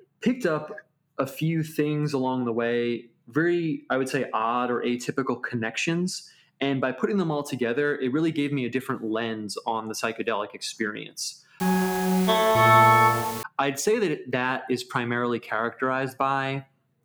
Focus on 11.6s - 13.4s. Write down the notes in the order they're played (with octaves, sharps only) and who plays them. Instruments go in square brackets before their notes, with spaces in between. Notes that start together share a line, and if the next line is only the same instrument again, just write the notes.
[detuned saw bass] F#3 [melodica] G#5
[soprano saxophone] A3 [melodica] E4
[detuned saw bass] A#2 [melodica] A4 C#6